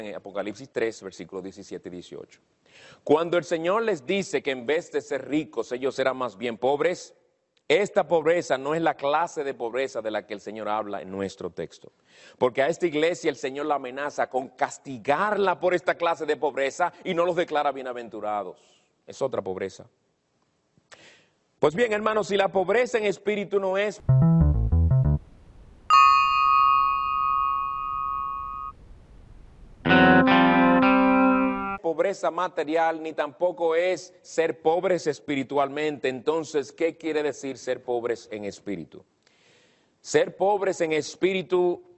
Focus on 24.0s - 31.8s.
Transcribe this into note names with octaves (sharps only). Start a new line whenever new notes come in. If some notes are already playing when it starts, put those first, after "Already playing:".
C3
E3
D2
A1
E2
C3
D2
C#6 D#6
E2 F#3 C4
F3 G3
C4
G3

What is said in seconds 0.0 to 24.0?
en Apocalipsis 3, versículos 17 y 18. Cuando el Señor les dice que en vez de ser ricos, ellos serán más bien pobres, esta pobreza no es la clase de pobreza de la que el Señor habla en nuestro texto. Porque a esta iglesia el Señor la amenaza con castigarla por esta clase de pobreza y no los declara bienaventurados. Es otra pobreza. Pues bien, hermanos, si la pobreza en espíritu no es